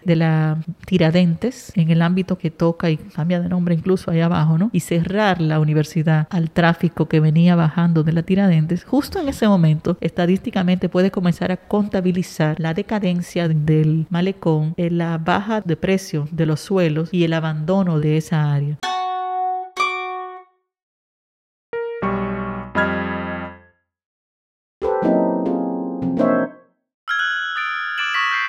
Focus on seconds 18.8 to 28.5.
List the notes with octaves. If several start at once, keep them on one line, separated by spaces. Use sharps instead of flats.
F#4 F#5 A5
F#4 D6
A#4
B1 G3 C#6
F2 G3 D#5 B5 F6 G#6
G4 A4 B4 C5
F#3 A#3 C4 C#4 D#4 E4
C4 F4 G#4
C3 F3 C4
A#3 D4 D#4 C5 C#5 E5
E6 F6 G#6
F#6 F#7
D#6 A6 D7
D6 F#6 A6 D7 E7 F#7
C#6 D#6 A#6 B6 E7 F#7
F6 G6 B6 C7